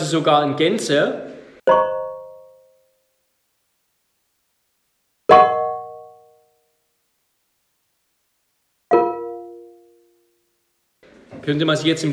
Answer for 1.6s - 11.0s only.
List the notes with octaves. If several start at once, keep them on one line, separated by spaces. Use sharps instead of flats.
C5 D#5 A#5 C#6
A#4 D#5 F#5 C#6
F4 A#4 F5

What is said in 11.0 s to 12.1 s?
könnte man sich jetzt im